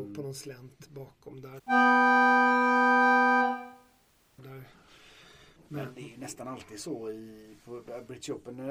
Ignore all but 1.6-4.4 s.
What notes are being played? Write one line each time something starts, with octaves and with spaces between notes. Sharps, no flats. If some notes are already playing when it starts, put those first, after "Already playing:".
B3 G5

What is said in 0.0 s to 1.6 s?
låg på någon slänt bakom där.